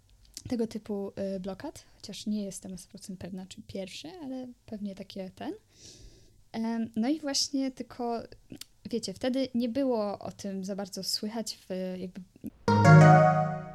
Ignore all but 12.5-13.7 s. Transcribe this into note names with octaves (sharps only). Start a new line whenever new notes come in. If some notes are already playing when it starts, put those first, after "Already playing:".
G#2 A#4
D#3 F#3 C#5 F5
D#5 F#5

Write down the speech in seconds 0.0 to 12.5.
tego typu y, blokad, chociaż nie jestem na 100% pewna, czy pierwsze, ale pewnie takie ten. No i właśnie tylko, wiecie, wtedy nie było o tym za bardzo słychać, w jakby,